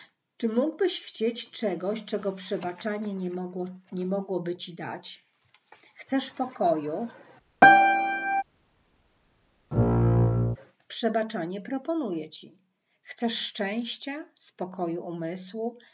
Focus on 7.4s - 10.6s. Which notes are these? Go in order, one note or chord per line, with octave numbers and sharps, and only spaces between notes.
G5
A#1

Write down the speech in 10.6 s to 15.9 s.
Przebaczanie proponuje Ci. Chcesz szczęścia, spokoju umysłu,